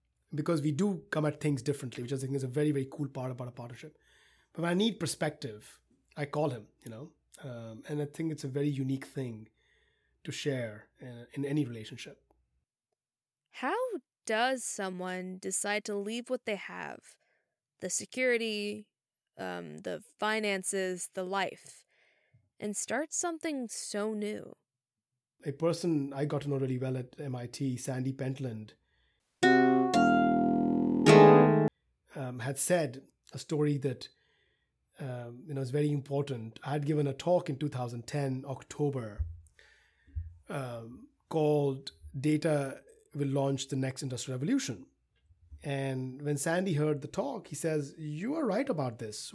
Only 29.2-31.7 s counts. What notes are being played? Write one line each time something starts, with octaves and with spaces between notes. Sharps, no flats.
C3 F#4
E1 F5
D#3 G#3 A3 B3 D4 G#4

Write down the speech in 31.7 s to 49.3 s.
um, had said a story that um, you know is very important. I had given a talk in 2010 October um, called "Data Will Launch the Next Industrial Revolution." And when Sandy heard the talk, he says, "You are right about this.